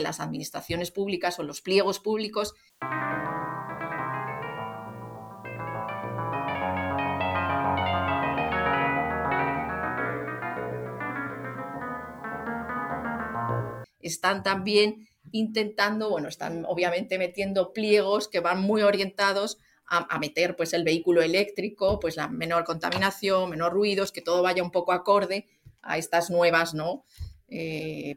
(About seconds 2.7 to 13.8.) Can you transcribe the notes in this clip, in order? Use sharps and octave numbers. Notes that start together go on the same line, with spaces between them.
C3 E4
D#4
G3 D4
D2 D#4
E3
C3
G3
D2 E4
E3 E4
D#4
C3
G3 G#4
D2 A4
E3 A#4
A2
G3
A#1
E3
A2
G3
A#1 C5
E3 C5
C#5
A2
G3 D5
A#1
E3
C#3 D#5
F#2 D5
C#5
F#2
F3 C#5
C#3
D#5
F#2
F#2 E5
F3 D#5
C#3 D5
F#2
F#2 F#5
F5
F3
C#3 E5
D#2 D#5
D#2 D#5
F#3 C#5
C#3 A#4
B4
D#2
D#2
F#3
C#3
F#4
D#2 G4
D#2
F#3
B2 D#4
B1 C#4
D4
B1
G3 D#4
B2 F4
B1 F#4
B1
G3 E4
B2 D4
C4
B1 C#4
B1 C4
G3 C4
C#3 C4
D#2
B3
D#2
F3
C#3
A3
D#2
D#2 A#3
F3
B3
C#3
D#2 C4
D#2 A#3
F3 A3
A#2
A#1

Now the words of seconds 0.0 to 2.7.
las administraciones públicas o los pliegos públicos